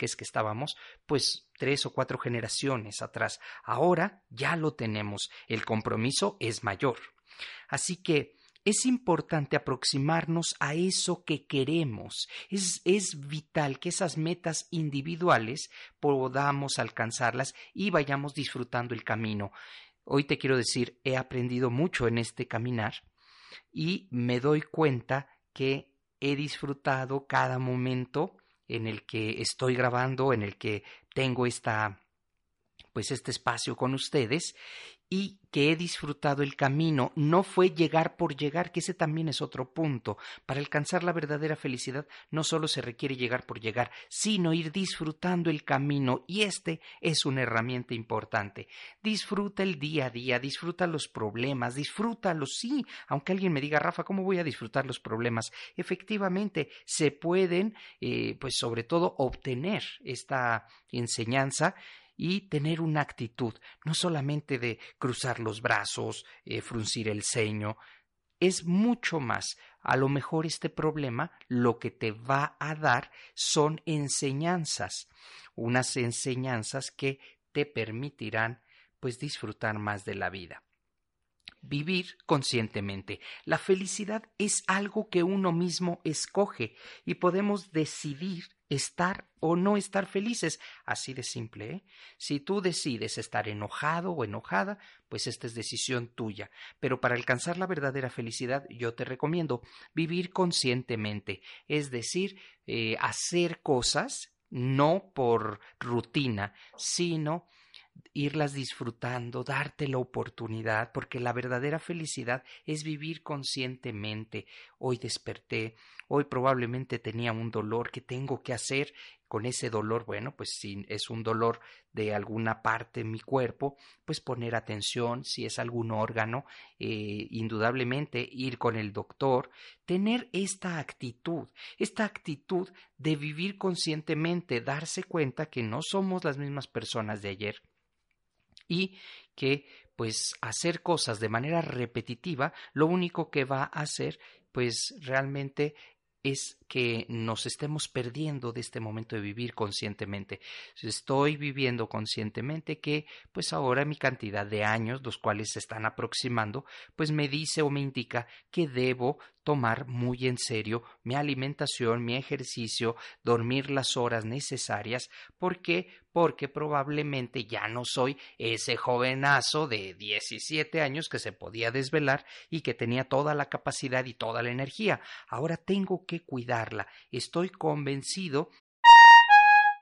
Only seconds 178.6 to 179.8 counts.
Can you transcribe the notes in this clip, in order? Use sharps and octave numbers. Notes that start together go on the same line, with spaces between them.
A#5
G#5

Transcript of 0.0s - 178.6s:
es que estábamos pues tres o cuatro generaciones atrás. Ahora ya lo tenemos, el compromiso es mayor. Así que es importante aproximarnos a eso que queremos. Es, es, vital que esas metas individuales podamos alcanzarlas y vayamos disfrutando el camino. Hoy te quiero decir, he aprendido mucho en este caminar y me doy cuenta que he disfrutado cada momento en el que estoy grabando, en el que tengo esta pues este espacio con ustedes y que he disfrutado el camino. No fue llegar por llegar, que ese también es otro punto. Para alcanzar la verdadera felicidad no solo se requiere llegar por llegar, sino ir disfrutando el camino y este es una herramienta importante. Disfruta el día a día, disfruta los problemas, disfrútalos, sí, aunque alguien me diga, Rafa, ¿cómo voy a disfrutar los problemas? Efectivamente, se pueden, eh, pues sobre todo, obtener esta enseñanza y tener una actitud, no solamente de cruzar los brazos, eh, fruncir el ceño, es mucho más. A lo mejor este problema lo que te va a dar son enseñanzas, unas enseñanzas que te permitirán pues disfrutar más de la vida. Vivir conscientemente. La felicidad es algo que uno mismo escoge y podemos decidir estar o no estar felices. Así de simple, ¿eh? Si tú decides estar enojado o enojada, pues esta es decisión tuya. Pero para alcanzar la verdadera felicidad, yo te recomiendo vivir conscientemente, es decir, eh, hacer cosas no por rutina, sino irlas disfrutando, darte la oportunidad, porque la verdadera felicidad es vivir conscientemente. Hoy desperté, hoy probablemente tenía un dolor que tengo que hacer con ese dolor, bueno, pues si es un dolor de alguna parte de mi cuerpo, pues poner atención, si es algún órgano, eh, indudablemente ir con el doctor, tener esta actitud, esta actitud de vivir conscientemente, darse cuenta que no somos las mismas personas de ayer, y que pues hacer cosas de manera repetitiva lo único que va a hacer pues realmente es que nos estemos perdiendo de este momento de vivir conscientemente. Estoy viviendo conscientemente que, pues ahora mi cantidad de años, los cuales se están aproximando, pues me dice o me indica que debo tomar muy en serio mi alimentación, mi ejercicio, dormir las horas necesarias. ¿Por qué? Porque probablemente ya no soy ese jovenazo de 17 años que se podía desvelar y que tenía toda la capacidad y toda la energía. Ahora tengo que Estoy convencido